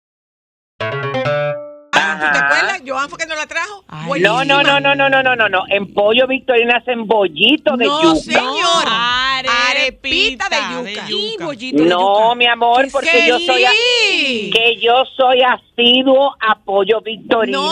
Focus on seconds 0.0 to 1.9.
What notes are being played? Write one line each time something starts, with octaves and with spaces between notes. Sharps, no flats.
A2
C#3
C#3
C4
D3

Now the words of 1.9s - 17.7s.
Joan, ¿tú te acuerdas? Joan fue que nos la trajo. No, no, no, no, no, no, no, no, no. En Pollo Victorina hacen bollito de No, yuca. señor. Arepita Arepita de yuca. Y bollito de No, yuca. mi amor, Que porque yo soy a- que yo soy asiduo a Pollo Victorina, No,